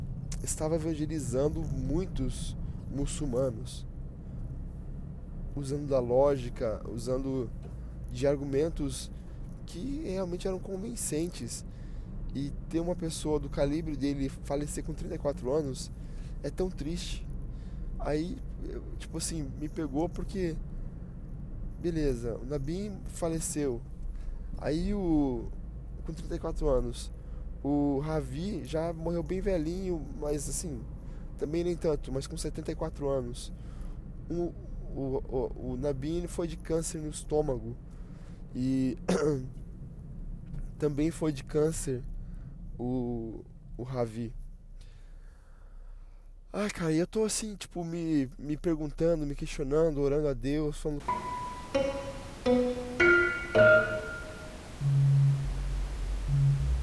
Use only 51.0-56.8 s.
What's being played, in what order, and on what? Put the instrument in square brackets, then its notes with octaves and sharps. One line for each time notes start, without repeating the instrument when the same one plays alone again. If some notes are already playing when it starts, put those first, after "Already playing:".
[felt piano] B5
[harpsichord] C#4
B3
[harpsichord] F4 [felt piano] F6 B6 C#7
[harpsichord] A2 [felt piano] D#5 F6
[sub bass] C#3
F#1
F#1
C#3
B1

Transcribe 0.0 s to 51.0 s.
estava evangelizando muitos muçulmanos, usando da lógica, usando de argumentos que realmente eram convincentes. E ter uma pessoa do calibre dele falecer com 34 anos é tão triste. Aí, tipo assim, me pegou porque beleza, o Nabim faleceu. Aí o com 34 anos, o Ravi já morreu bem velhinho, mas assim, também nem tanto, mas com 74 anos. O, o, o Nabim foi de câncer no estômago e também foi de câncer o, o Ravi. Ah, cara, eu tô assim, tipo, me, me perguntando, me questionando, orando a Deus, falando